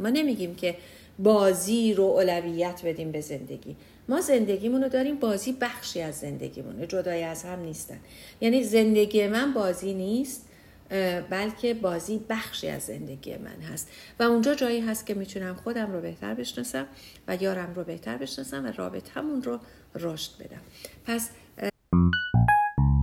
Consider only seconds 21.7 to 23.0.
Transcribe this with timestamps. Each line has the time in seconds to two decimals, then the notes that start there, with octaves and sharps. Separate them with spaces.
21.93 F2
22.13 F#6
22.34 A#1
22.48 G#5
22.78 C#2